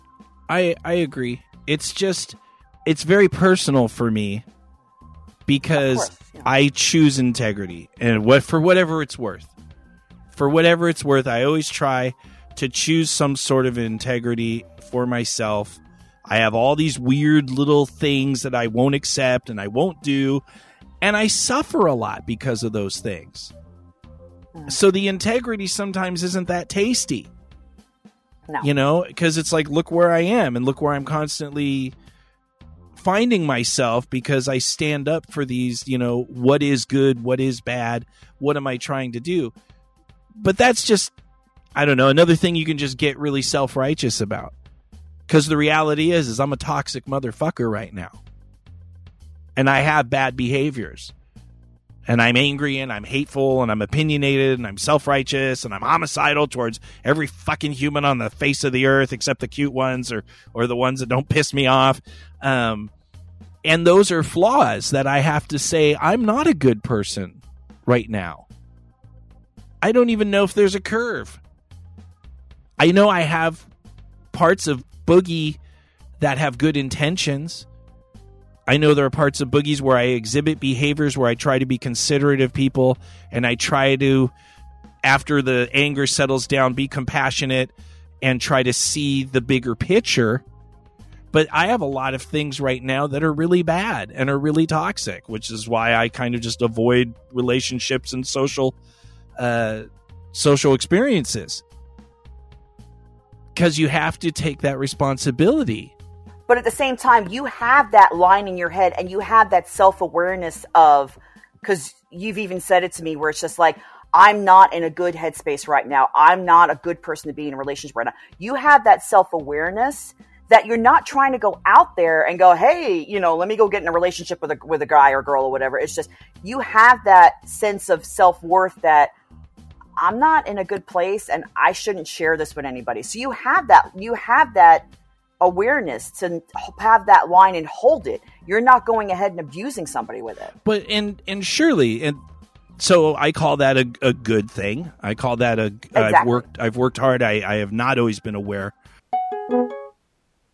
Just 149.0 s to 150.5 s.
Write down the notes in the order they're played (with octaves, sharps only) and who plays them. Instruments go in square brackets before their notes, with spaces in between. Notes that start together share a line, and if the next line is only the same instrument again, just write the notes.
[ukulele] F#5
G#4
[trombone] B3 [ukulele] G#4
[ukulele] C#5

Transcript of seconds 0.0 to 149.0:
I I agree. It's just it's very personal for me because course, yeah. I choose integrity and what for whatever it's worth. For whatever it's worth, I always try to choose some sort of integrity for myself. I have all these weird little things that I won't accept and I won't do, and I suffer a lot because of those things. Mm. So the integrity sometimes isn't that tasty. No. You know, because it's like, look where I am and look where I'm constantly finding myself because I stand up for these, you know, what is good, what is bad, what am I trying to do? But that's just, I don't know, another thing you can just get really self righteous about. Because the reality is, is I'm a toxic motherfucker right now. and I have bad behaviors. And I'm angry and I'm hateful and I'm opinionated and I'm self righteous and I'm homicidal towards every fucking human on the face of the earth except the cute ones or, or the ones that don't piss me off. Um, and those are flaws that I have to say I'm not a good person right now. I don't even know if there's a curve. I know I have parts of Boogie that have good intentions. I know there are parts of Boogies where I exhibit behaviors where I try to be considerate of people and I try to, after the anger settles down, be compassionate and try to see the bigger picture. But I have a lot of things right now that are really bad and are really toxic, which is why I kind of just avoid relationships and social uh, social experiences because you have to take that responsibility. But at the same time, you have that line in your head and you have that self awareness of, because you've even said it to me where it's just like, I'm not in a good headspace right now. I'm not a good person to be in a relationship right now. You have that self awareness that you're not trying to go out there and go, hey, you know, let me go get in a relationship with a with a guy or girl or whatever. It's just you have that sense of self worth that I'm not in a good place and I shouldn't share this with anybody. So you have that you have that awareness to have that line and hold it. You're not going ahead and abusing somebody with it. But and and surely and so I call that a, a good thing. I call that a exactly. I've worked I've worked hard. I, I have not always been aware